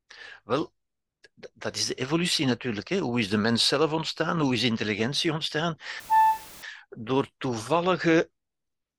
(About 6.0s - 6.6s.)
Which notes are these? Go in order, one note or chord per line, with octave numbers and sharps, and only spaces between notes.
A5